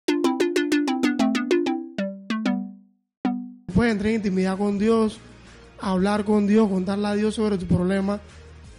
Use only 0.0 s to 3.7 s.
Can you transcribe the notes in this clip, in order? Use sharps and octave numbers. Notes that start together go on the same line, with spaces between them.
D4 F4
C4 E4
D4 F4
D4 F4
D4 F4
C4 E4
B3 D4
A3 C4
B3 D4
D4 F4
C4 E4
G3
A3
G3 B3
G3 B3